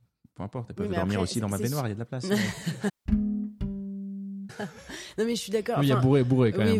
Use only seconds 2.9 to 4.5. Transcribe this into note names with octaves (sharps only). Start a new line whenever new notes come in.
G#3 B3
G3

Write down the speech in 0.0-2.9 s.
peu importe. Elles peuvent Oui, dormir après, aussi dans ma baignoire. Il y a de la place.